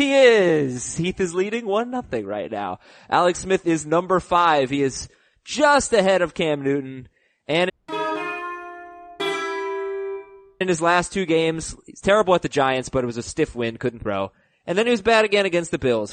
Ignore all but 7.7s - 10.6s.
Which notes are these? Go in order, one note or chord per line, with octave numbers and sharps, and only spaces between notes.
D#4 G#4
F4
E4 G4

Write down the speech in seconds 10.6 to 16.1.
in his last two games, he's terrible at the Giants, but it was a stiff win, couldn't throw. And then he was bad again against the Bills,